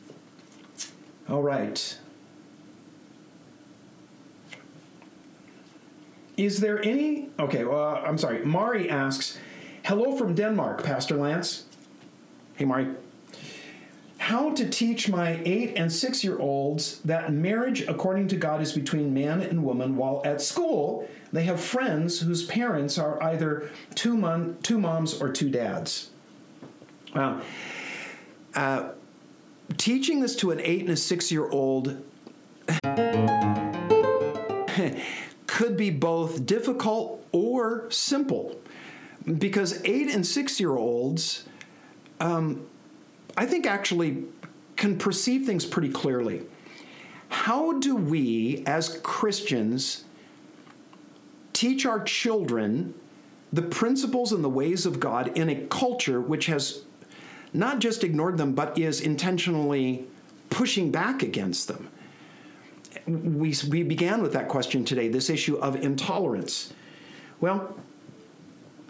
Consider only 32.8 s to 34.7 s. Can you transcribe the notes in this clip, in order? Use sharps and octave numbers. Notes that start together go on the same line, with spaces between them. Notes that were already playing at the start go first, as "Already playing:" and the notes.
C#3
A#3
A2
G#5
G#2
D#2
F3
A4
C5
D3
E5
G4